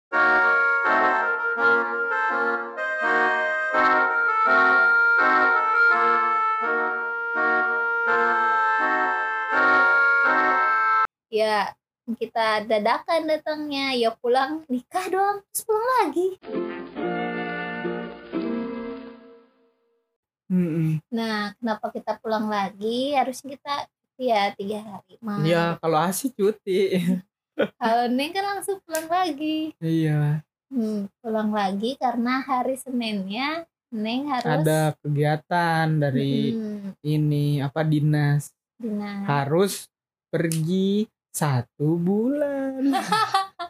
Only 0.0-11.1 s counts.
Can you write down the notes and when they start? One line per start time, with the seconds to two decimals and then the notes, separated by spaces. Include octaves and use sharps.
0.12 A#3 D#4 F#4 A#4 C#5
0.84 A3 C4 D#4 F#4 A4 C5
1.02 A4 C5
1.21 A#4
1.38 A#4
1.56 A#3 C#4 F4 A#4
1.92 A#4
2.10 A4 C5
2.29 A#3 C#4 F4
2.77 C5 D#5
3.01 A#3 D#4 F#4
3.73 C4 D#4 F#4 A4 C5
3.92 A#4
4.09 A#4
4.27 A4
4.45 A3 C4 F#4 A#4
5.18 C4 D#4 F#4 A4 C5
5.36 A#4
5.54 A4
5.73 A#4
5.90 A#3 F4 A4
6.62 A#3 D#4 F#4 A#4
7.35 A#3 D#4 F#4
8.07 A#3 F4 A4 C5
8.79 C4 D#4 F#4
9.51 C4 D#4 F#4 A#4 C#5
10.24 C4 D#4 F#4 A4 C5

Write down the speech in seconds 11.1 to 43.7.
Ya kita dadakan datangnya. Ya pulang nikah doang terus pulang lagi Mm-mm. nah kenapa kita pulang lagi? Harusnya kita ya tiga hari mah ya kalau asik cuti. Kalau neng kan langsung pulang lagi. Iya. Hmm, pulang lagi karena hari Seninnya Neng harus ada kegiatan dari Hmm, ini apa dinas. Dinas. harus pergi satu bulan.